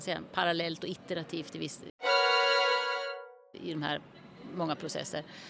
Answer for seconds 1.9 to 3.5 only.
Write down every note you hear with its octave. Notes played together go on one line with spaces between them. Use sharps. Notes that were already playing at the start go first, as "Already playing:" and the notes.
A#4 B4 C#5 F#5 B5 F6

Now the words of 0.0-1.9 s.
säga, parallellt och iterativt i, viss,